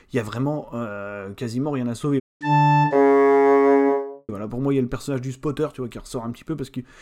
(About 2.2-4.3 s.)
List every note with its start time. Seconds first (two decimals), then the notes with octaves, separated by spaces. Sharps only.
2.43 D3 A5
2.93 C#3 C#4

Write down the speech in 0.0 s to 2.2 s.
il y a vraiment euh, quasiment rien à sauver.